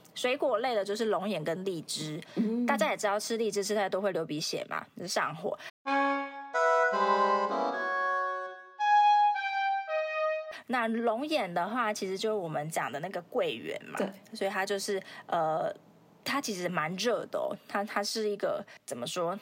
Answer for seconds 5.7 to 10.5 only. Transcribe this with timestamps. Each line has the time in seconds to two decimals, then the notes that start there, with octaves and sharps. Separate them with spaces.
5.87 C#4
6.54 B4 E5 F#5
6.92 G3 G#3 C5 B5
7.50 A#3 B3 C#4 E4
7.73 F#4 C#5
8.80 G#5
9.35 G5
9.88 D#5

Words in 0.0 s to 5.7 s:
水果类的就是龙眼跟荔枝。嗯、大家也知道吃荔枝吃太多会流鼻血嘛，就是上火。